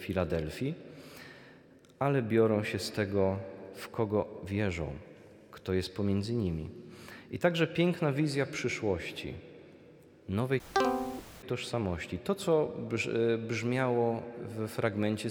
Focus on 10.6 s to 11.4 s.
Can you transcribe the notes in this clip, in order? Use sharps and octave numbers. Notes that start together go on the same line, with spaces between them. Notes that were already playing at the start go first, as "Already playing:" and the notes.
B3 C4 G4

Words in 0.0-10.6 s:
Filadelfii, ale biorą się z tego, w kogo wierzą, kto jest pomiędzy nimi. I także piękna wizja przyszłości, nowej